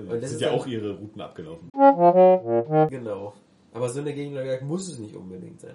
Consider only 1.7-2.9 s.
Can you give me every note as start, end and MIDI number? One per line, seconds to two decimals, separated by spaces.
1.76 1.89 61
1.94 2.09 53
2.11 2.34 54
2.39 2.59 46
2.67 2.83 51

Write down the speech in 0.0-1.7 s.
Und das Das sind ja auch ihre Routen abgelaufen.